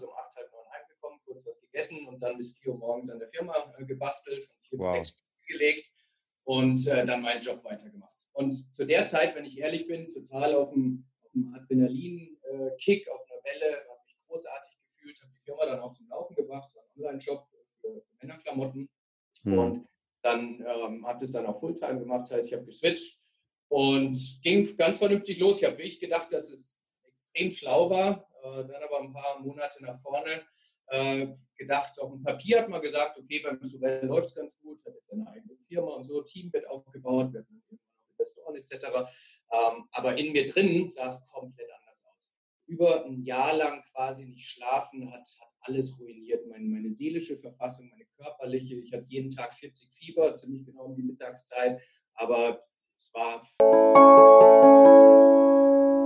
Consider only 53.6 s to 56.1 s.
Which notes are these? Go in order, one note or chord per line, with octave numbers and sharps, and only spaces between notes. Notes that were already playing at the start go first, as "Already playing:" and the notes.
Already playing: A3 C#4
E4
C#4 C#6
A3
A3
C#4
E4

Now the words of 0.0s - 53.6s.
um acht, halb neun heimgekommen, kurz was gegessen und dann bis vier Uhr morgens an der Firma äh, gebastelt, von vier wow. bis sechs gelegt und äh, dann meinen Job weitergemacht. Und zu der Zeit, wenn ich ehrlich bin, total auf dem, dem Adrenalin-Kick, äh, auf einer Welle, habe mich großartig gefühlt, habe die Firma dann auch zum Laufen gebracht, so ein Online-Shop für, für, Männerklamotten. Mhm. Und dann ähm, habe das dann auch Fulltime gemacht, das heißt, ich habe geswitcht und ging ganz vernünftig los. Ich habe wirklich gedacht, dass es extrem schlau war. Äh, dann aber ein paar Monate nach vorne äh, gedacht, auf dem Papier hat man gesagt, okay, beim Sorel läuft es ganz gut, hat jetzt eine eigene Firma und so, Team wird aufgebaut, wir haben Investoren etc. Ähm, aber in mir drin sah es komplett anders über ein Jahr lang quasi nicht schlafen, hat, hat alles ruiniert. Meine, meine seelische Verfassung, meine körperliche. Ich hatte jeden Tag 40 Fieber, ziemlich genau um die Mittagszeit. Aber es war,